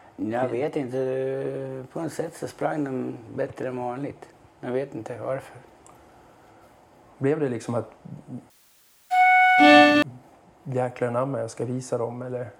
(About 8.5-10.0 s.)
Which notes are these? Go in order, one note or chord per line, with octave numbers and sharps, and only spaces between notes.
F#5
D4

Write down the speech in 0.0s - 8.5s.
Jag vet inte. På något sätt så sprang de bättre än vanligt. Jag vet inte varför. Blev det liksom att